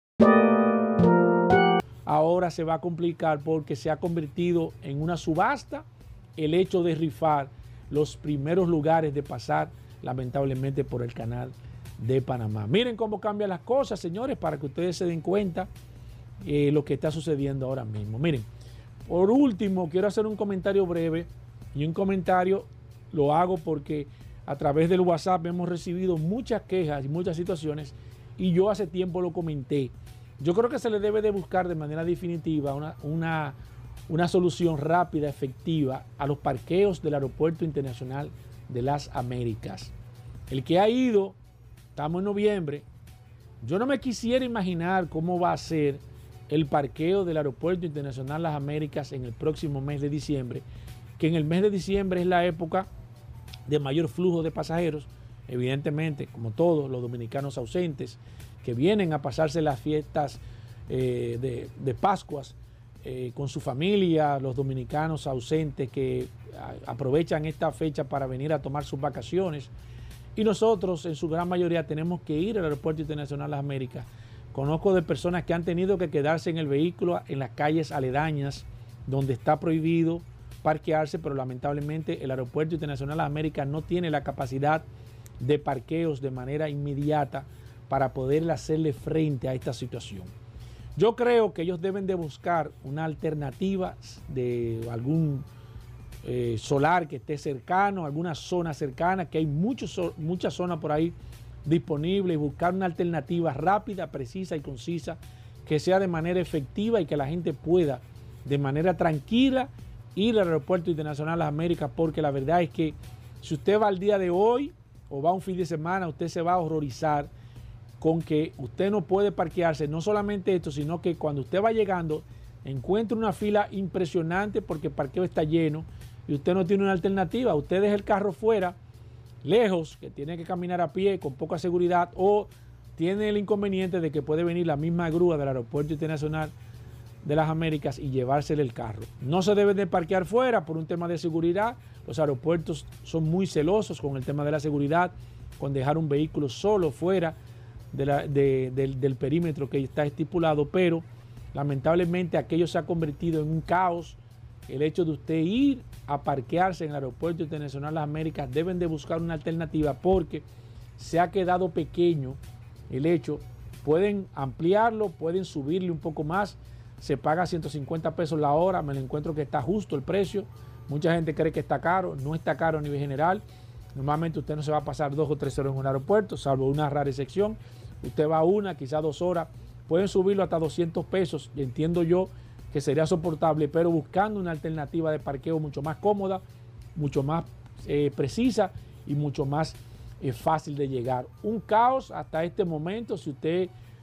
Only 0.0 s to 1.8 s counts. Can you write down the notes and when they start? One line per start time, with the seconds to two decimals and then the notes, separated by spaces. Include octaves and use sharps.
0.20 A3 A#3 G4 B4 D5 D#5
0.99 F3 A#4
1.50 G4 F#5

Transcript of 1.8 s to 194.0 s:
Ahora se va a complicar porque se ha convertido en una subasta el hecho de rifar los primeros lugares de pasar, lamentablemente, por el canal de Panamá. Miren cómo cambian las cosas, señores, para que ustedes se den cuenta eh, lo que está sucediendo ahora mismo. Miren, por último, quiero hacer un comentario breve y un comentario lo hago porque a través del WhatsApp hemos recibido muchas quejas y muchas situaciones y yo hace tiempo lo comenté. Yo creo que se le debe de buscar de manera definitiva una, una, solución rápida, efectiva a los parqueos del Aeropuerto Internacional de las Américas. El que ha ido, estamos en noviembre, yo no me quisiera imaginar cómo va a ser el parqueo del Aeropuerto Internacional Las Américas en el próximo mes de diciembre, que en el mes de diciembre es la época de mayor flujo de pasajeros evidentemente, como todos los dominicanos ausentes, que vienen a pasarse las fiestas eh, de, Pascuas eh, con su familia, los dominicanos ausentes que aprovechan esta fecha para venir a tomar sus vacaciones. Y nosotros, en su gran mayoría, tenemos que ir al Aeropuerto Internacional las Américas. Conozco de personas que han tenido que quedarse en el vehículo en las calles aledañas, donde está prohibido parquearse, pero lamentablemente el Aeropuerto Internacional de las Américas no tiene la capacidad de parqueos de manera inmediata para poder hacerle frente a esta situación. Yo creo que ellos deben de buscar una alternativa de algún eh, solar que esté cercano, alguna zona cercana, que hay muchas zonas por ahí disponibles y buscar una alternativa rápida, precisa y concisa que sea de manera efectiva y que la gente pueda de manera tranquila ir al Aeropuerto Internacional de las Américas, porque la verdad es que si usted va al día de hoy, o va un fin de semana, usted se va a horrorizar con que usted no puede parquearse. No solamente esto, sino que cuando usted va llegando, encuentra una fila impresionante porque el parqueo está lleno y usted no tiene una alternativa. Usted deja el carro fuera, lejos, que tiene que caminar a pie con poca seguridad o tiene el inconveniente de que puede venir la misma grúa del Aeropuerto Internacional de las Américas y llevársele el carro. No se debe de parquear fuera por un tema de seguridad. Los aeropuertos son muy celosos con el tema de la seguridad, con dejar un vehículo solo fuera del, perímetro que está estipulado, pero lamentablemente aquello se ha convertido en un caos. El hecho de usted ir a parquearse en el Aeropuerto Internacional de las Américas deben de buscar una alternativa porque se ha quedado pequeño el hecho. Pueden ampliarlo, pueden subirle un poco más, se paga 150 pesos la hora, me lo encuentro que está justo el precio. Mucha gente cree que está caro, no está caro a nivel general. Normalmente usted no se va a pasar dos o tres horas en un aeropuerto, salvo una rara excepción. Usted va una, quizás dos horas. Pueden subirlo hasta 200 pesos, y entiendo yo que sería soportable, pero buscando una alternativa de parqueo mucho más cómoda, mucho más eh, precisa y mucho más eh, fácil de llegar. Un caos hasta este momento, si usted